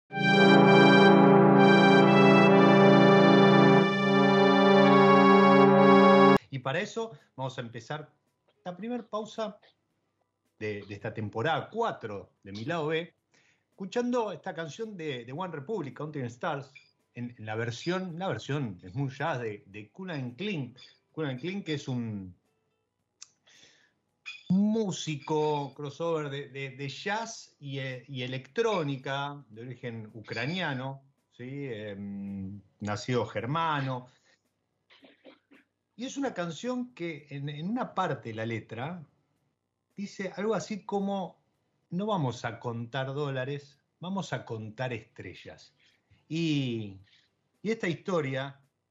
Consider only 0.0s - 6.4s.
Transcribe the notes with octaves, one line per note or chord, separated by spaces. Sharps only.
C#3 E3 G3 G5
G5
G5
E5
D5
C#3 G3
C#5
C#5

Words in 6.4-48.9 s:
Y para eso vamos a empezar la primera pausa de, esta temporada 4 de mi lado B, escuchando esta canción de, One Republic, Counting Stars, en, la versión, la versión es muy jazz de, de Kunan Kling. Kunan Kling, que es un músico crossover de, jazz y, y electrónica de origen ucraniano, ¿sí? Em, nació germano. Y es una canción que en, una parte de la letra dice algo así como, no vamos a contar dólares, vamos a contar estrellas. Y, esta historia